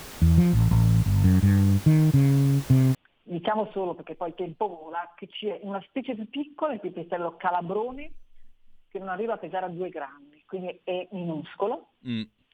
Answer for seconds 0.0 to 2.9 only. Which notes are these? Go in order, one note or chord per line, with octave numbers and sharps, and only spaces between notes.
E2
F3
A1
A1
G1
F#2
G2
D#3
C#3
C3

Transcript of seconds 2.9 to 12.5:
diciamo solo perché poi il tempo vola, che c'è una specie più piccola, il pipistrello calabrone, che non arriva a pesare a due grammi, quindi è minuscolo, mm.